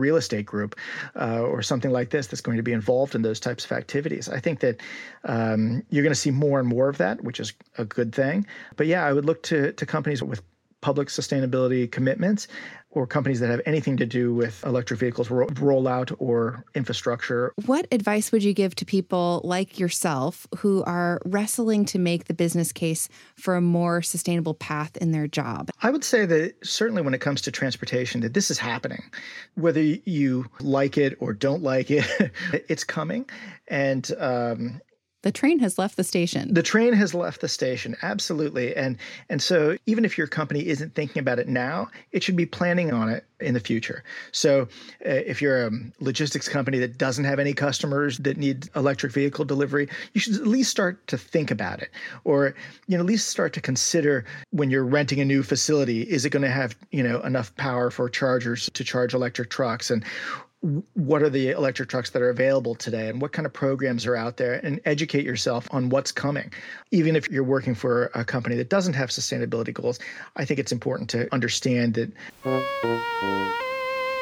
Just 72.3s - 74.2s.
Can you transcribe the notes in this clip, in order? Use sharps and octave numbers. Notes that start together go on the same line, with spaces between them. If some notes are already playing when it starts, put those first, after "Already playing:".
C3 C#5
A#2 A#4
G2
C5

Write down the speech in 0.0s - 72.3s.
real estate group uh, or something like this that's going to be involved in those types of activities. I think that um, you're going to see more and more of that, which is a good thing. But yeah, I would look to, to companies with public sustainability commitments or companies that have anything to do with electric vehicles ro- rollout or infrastructure. What advice would you give to people like yourself who are wrestling to make the business case for a more sustainable path in their job? I would say that certainly when it comes to transportation, that this is happening. Whether you like it or don't like it, it's coming. And um, The train has left the station. the train has left the station absolutely. And and so even if your company isn't thinking about it now it should be planning on it in the future. So uh, if you're a logistics company that doesn't have any customers that need electric vehicle delivery you should at least start to think about it. Or you know at least start to consider when you're renting a new facility is it going to have you know enough power for chargers to charge electric trucks? And what are the electric trucks that are available today and what kind of programs are out there and educate yourself on what's coming. Even if you're working for a company that doesn't have sustainability goals i think it's important to understand that